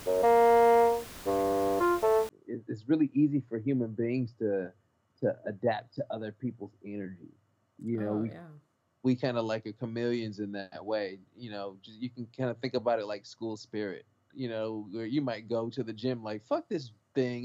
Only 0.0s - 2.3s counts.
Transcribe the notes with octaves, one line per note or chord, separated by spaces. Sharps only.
F#2
A#3
G2
F4
A3